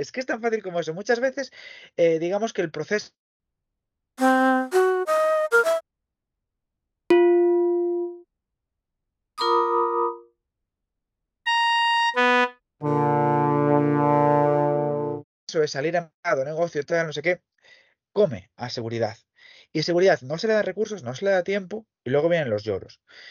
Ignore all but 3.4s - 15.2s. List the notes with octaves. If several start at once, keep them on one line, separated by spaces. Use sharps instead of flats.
C4
F#4
D#5
A#4
E5
F4
F4 A#4 A#5 B5 D6 D#6
A#5
B3
A#2 D3